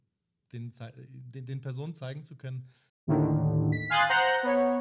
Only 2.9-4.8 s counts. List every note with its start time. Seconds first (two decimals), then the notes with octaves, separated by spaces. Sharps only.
3.07 D#2 A2 D3 D#3
3.72 B6
3.90 F5 G#5 C6 D#6 F#6 A6
4.09 C5 F#5 A#5 F#6 G6
4.43 B3 C#5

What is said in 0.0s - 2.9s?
den, den, den, Personen zeigen zu können,